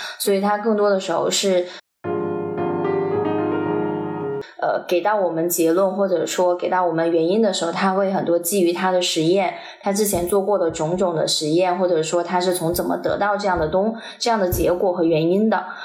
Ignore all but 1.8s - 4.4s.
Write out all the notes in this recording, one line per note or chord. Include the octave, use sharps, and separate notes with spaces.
G#1 G2 F3 G#3 F4
G#1 G2 F3 G#3 F4
G4
G#1 G#2 F3 G#3 G#4
D#4
F4
A#4
G#1 G#2 F3 G#3
C#3 G#3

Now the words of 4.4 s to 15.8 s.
呃，给到我们结论或者说给到我们原因的时候，他会很多基于他的实验，他之前做过的种种的实验，或者说他是从怎么得到这样的东这样的结果和原因的，